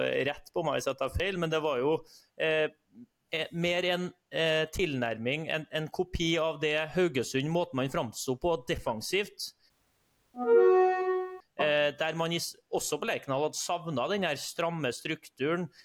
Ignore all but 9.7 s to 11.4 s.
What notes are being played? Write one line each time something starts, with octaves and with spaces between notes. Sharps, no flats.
B3
A#4
F#4